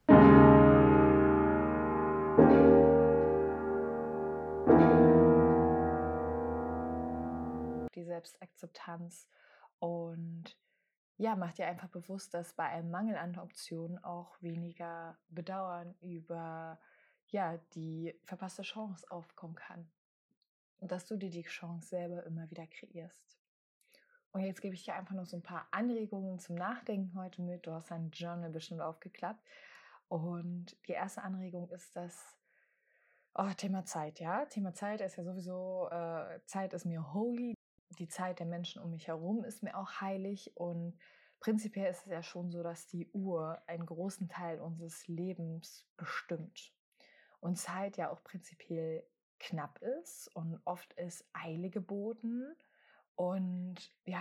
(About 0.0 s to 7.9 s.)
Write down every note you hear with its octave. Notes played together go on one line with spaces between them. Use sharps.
D#2 C#3 G#3 D#4
D#2 D#3 A#3 C#4 G4
E2 D#3 A#3 E4